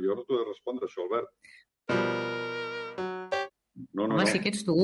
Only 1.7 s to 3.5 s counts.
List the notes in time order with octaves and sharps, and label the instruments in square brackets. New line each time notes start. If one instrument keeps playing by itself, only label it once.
[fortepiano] B2 F3 G3 [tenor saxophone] A#4
[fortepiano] F#3
[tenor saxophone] G4 [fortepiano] C#5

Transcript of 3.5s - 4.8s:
No, no, Home, no. sí que ets tu.